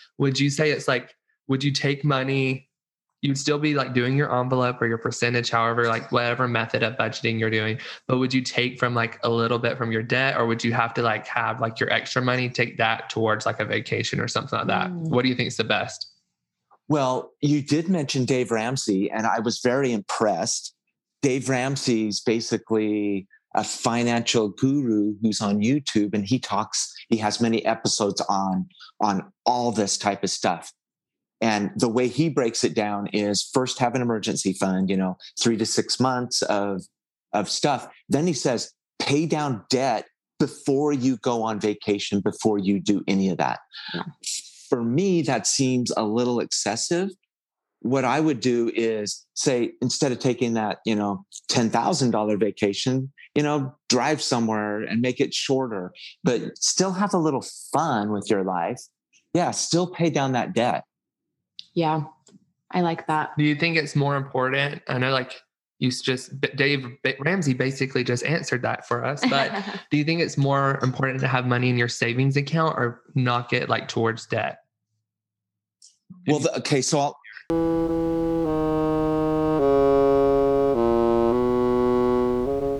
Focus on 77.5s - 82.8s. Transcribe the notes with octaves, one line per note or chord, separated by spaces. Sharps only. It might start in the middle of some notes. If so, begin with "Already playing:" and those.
Already playing: E3
E3
D#3
C#3
A#2
B2
C#3
C#3